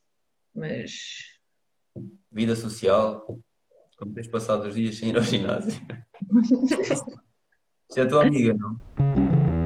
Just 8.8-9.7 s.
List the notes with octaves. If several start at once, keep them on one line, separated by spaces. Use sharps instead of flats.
C#3
C2 G3 C#4
C#3 E3
E2